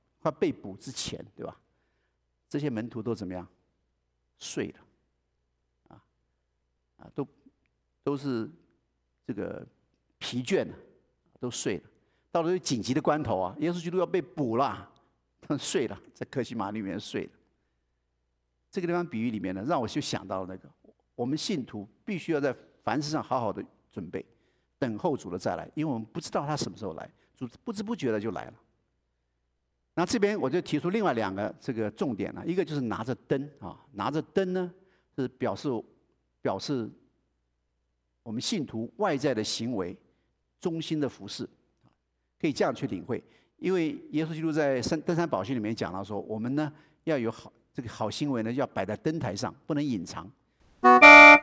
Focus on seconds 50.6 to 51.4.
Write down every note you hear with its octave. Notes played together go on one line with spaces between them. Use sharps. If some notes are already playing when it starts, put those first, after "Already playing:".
B3 F#4
D4 D#5 F5 D6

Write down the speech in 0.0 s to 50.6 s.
快被捕之前，对吧？这些门徒都怎么样？睡了，啊啊，都都是这个疲倦了，都睡了。到了紧急的关头啊，耶稣基督要被捕了，他睡了，在克西马尼园睡了。这个地方比喻里面呢，让我就想到了那个，我们信徒必须要在凡事上好好的准备。等候主的再来，因为我们不知道他什么时候来，主不知不觉的就来了。那这边我就提出另外两个这个重点了，一个就是拿着灯啊，拿着灯呢是表示表示我们信徒外在的行为中心的服饰，可以这样去领会。因为耶稣基督在三登山宝训里面讲到说，我们呢要有好这个好行为呢，要摆在灯台上，不能隐藏